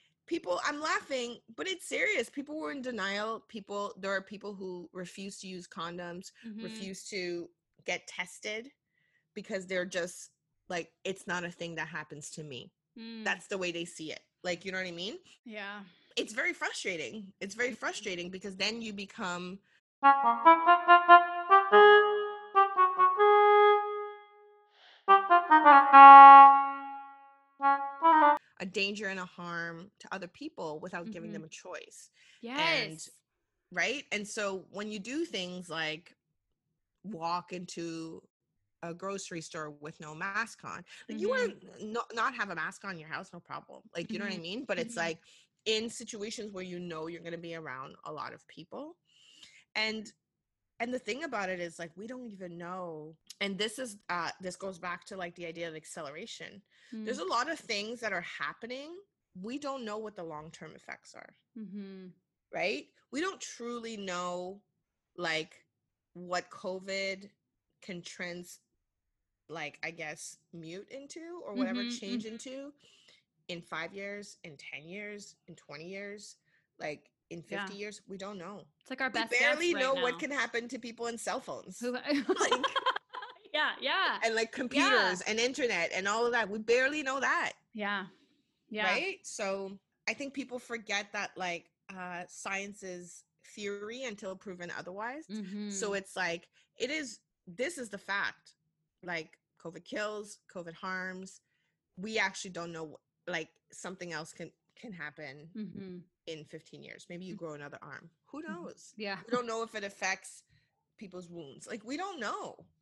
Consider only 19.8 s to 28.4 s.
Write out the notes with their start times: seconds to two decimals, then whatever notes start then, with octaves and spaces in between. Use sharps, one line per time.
20.04 C#4
20.24 A#3
20.46 E4
20.67 F4
20.89 F4
21.09 F4
21.51 G4
21.73 G#4
22.56 G4
22.77 F#4
22.99 F#4
23.19 G#4
25.09 G4
25.30 F4
25.51 D#4
25.65 D4
25.72 C#4
25.93 C#4
27.62 C#4
28.03 E4
28.12 D#4
28.22 D4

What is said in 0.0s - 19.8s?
people i'm laughing but it's serious people were in denial people there are people who refuse to use condoms mm-hmm. refuse to get tested because they're just like it's not a thing that happens to me mm. that's the way they see it like you know what i mean yeah it's very frustrating it's very frustrating because then you become